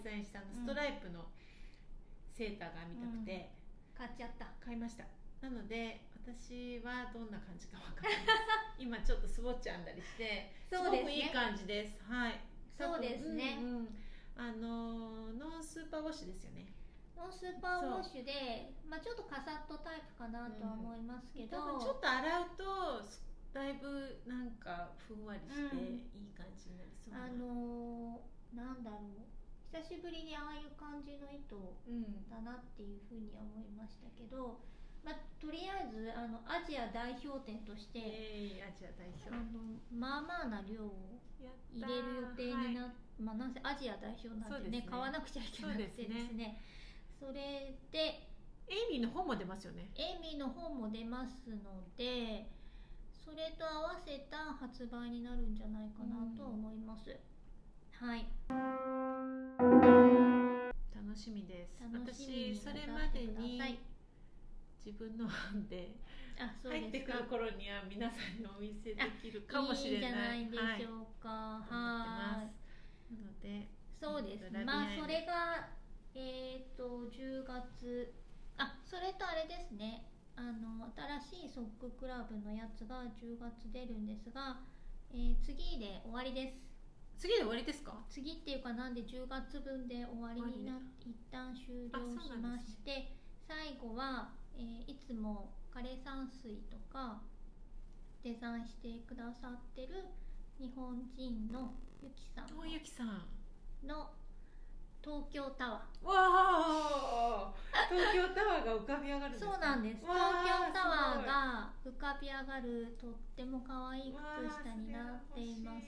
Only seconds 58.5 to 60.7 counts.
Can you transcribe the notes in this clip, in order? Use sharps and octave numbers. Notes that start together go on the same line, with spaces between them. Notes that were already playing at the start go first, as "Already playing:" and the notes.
Already playing: C4
B3
C4
B3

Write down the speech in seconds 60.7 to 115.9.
楽しみです。私それまでに自分の班であそう入ってくる頃には皆さんにお見せできるかもしれない。いいんじゃないでしょうか。はい、なのでそうです。えっとまあそれが えっ、と10月。あそれとあれですね。あの新しいソッククラブのやつが10月出るんですが、えー次で終わりです次で終わりですか？次っていうかなんで10月分で終わりになっ終わ一旦終了しまして、最後は、えーいつも枯山水とかデザインしてくださってる日本人のゆきさんおゆきさん。の東京タワわあ東京タワーが浮かび上がるそうなんです。わ東あ京タワーが浮かび上がるとっても可愛い靴下になっています。